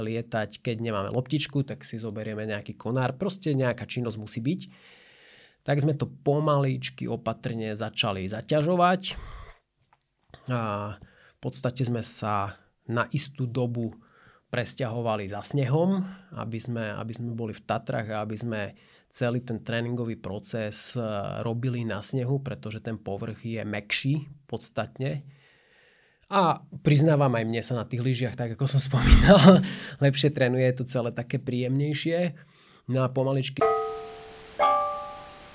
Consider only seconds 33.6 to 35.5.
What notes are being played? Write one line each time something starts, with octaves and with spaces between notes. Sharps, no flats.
A4 F5 G5
D5 G5 G#5 D6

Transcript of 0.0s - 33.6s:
lietať, keď nemáme loptičku, tak si zoberieme nejaký konár, proste nejaká činnosť musí byť. Tak sme to pomaličky opatrne začali zaťažovať. A v podstate sme sa na istú dobu presťahovali za snehom, aby sme, aby sme boli v Tatrach a aby sme celý ten tréningový proces e, robili na snehu, pretože ten povrch je mekší podstatne. A priznávam aj mne sa na tých lyžiach, tak ako som spomínal, lepšie trénuje, je to celé také príjemnejšie. No a pomaličky